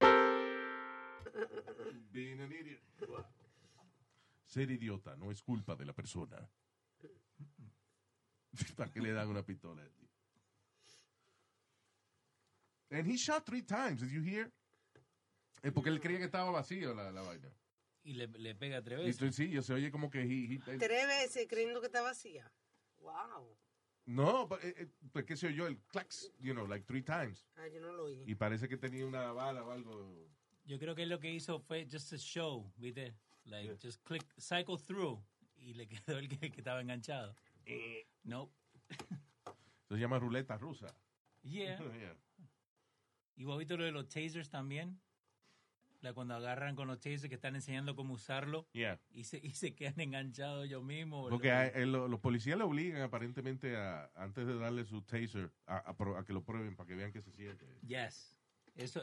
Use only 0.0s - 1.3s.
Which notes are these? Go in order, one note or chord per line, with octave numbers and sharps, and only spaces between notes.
C4 G4 A4 A#4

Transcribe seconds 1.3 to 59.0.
Being an idiot. Ser idiota no es culpa de la persona. ¿Para qué le dan una pistola? And he shot three times, did you hear? Es porque él creía que estaba vacío la, la vaina. Y le, le pega tres Y veces. estoy, sí, yo se oye como que... he- he- Tres veces creyendo que está vacía. Wow. no, but, eh, eh, pues qué sé yo, el clax, you know, like three times. Ah, yo no lo oí. Y parece que tenía una bala o algo. Yo creo que lo que hizo fue just a show, ¿viste? Like, just click, cycle through. Y le quedó el que, que estaba enganchado. No. Se llama ruleta rusa. Yeah. Yeah. ¿Y vos viste lo de los tasers también? La cuando agarran con los tasers que están enseñando cómo usarlo. Yeah. Y se, y se quedan enganchados ellos mismos. Porque a- eh, lo- los policías le obligan aparentemente a, antes de darle su taser, a, a pro- a que lo prueben para que vean que se siente. Yes. Eso,